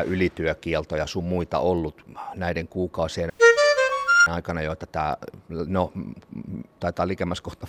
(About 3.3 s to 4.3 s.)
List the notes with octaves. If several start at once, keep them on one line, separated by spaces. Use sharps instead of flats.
A#4
D5
C5
C#6
F6